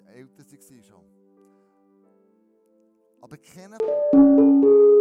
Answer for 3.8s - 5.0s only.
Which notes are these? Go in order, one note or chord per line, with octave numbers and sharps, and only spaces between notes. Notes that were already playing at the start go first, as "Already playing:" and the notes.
Already playing: A4
D5
C#4
A4
G#4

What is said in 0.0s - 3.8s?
älter waren schon. Aber keiner